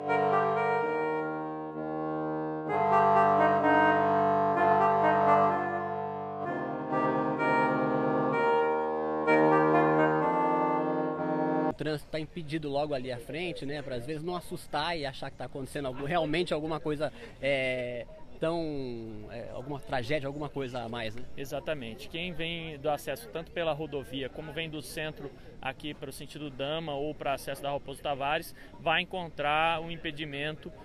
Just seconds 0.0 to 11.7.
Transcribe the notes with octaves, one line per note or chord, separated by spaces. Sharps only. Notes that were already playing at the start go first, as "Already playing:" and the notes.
Already playing: G2 D3
A#4
G4
A#4
D#2 D#3
D#2 D#3
G2 D3 G#4
G4
G4
D#4
G2 D3 D#4
G2 D3 F4
G4
D#4
D4
G2 D3 F4
D2 C3 D#3 F4
G4
D2 C3 D#3 A#4
D#2 D#3 A#4
D#2 D#3 A#4
G4
F4
D#4
F2 D#3 D4
F2 D#3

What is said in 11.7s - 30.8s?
o trânsito está impedido logo ali à frente, né, para às vezes não assustar e achar que está acontecendo realmente alguma coisa é, tão é, alguma tragédia, alguma coisa a mais, né? Exatamente. Quem vem do acesso tanto pela rodovia como vem do centro aqui para o sentido Dama ou para acesso da Raposo Tavares, vai encontrar um impedimento